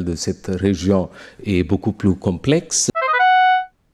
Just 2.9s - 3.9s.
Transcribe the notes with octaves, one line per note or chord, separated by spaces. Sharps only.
E5
C5
D#5
B4
F#5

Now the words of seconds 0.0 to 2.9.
de cette région est beaucoup plus complexe,